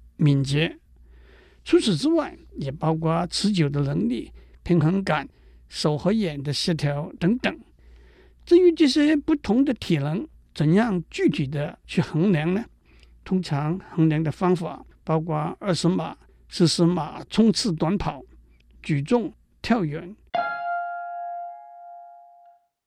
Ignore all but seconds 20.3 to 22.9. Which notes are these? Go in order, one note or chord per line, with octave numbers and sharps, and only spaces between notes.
F5 G#5 F6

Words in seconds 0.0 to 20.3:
敏捷。除此之外，也包括持久的能力、平衡感、手和眼的协调等等。至于这些不同的体能，怎样具体的去衡量呢？通常衡量的方法包括二十码、四十码冲刺短跑、举重、跳远、